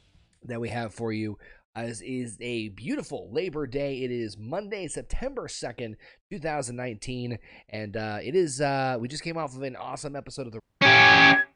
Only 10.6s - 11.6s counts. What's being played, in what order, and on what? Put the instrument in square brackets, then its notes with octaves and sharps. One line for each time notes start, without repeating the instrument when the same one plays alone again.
[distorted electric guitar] C#4 G4 [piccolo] G#6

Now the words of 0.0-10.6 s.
that we have for you. As is a beautiful Labor Day. It is Monday, September 2nd, 2019. And uh, it is, uh, we just came off of an awesome episode of the